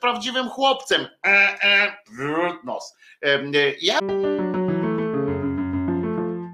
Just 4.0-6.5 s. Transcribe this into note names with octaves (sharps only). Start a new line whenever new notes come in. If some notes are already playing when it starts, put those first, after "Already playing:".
Already playing: G3
G4
D4
F#3
F#3
E3
A3
A3
C#3
F#2
F#2
F#2
F#2
F3
A3
F3